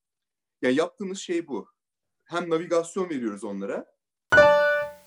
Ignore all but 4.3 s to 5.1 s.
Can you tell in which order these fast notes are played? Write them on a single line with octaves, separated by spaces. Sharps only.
F#6 D5 A5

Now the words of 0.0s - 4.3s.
Yani yaptığımız şey bu. Hem navigasyon veriyoruz onlara,